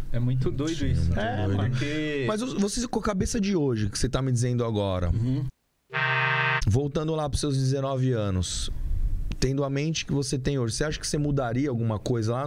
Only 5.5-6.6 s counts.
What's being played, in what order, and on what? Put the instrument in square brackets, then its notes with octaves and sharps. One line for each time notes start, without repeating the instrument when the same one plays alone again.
[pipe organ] C3 D#3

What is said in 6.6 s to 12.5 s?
voltando lá pros seus 19 anos, tendo a mente que você tem hoje, você acha que você mudaria alguma coisa lá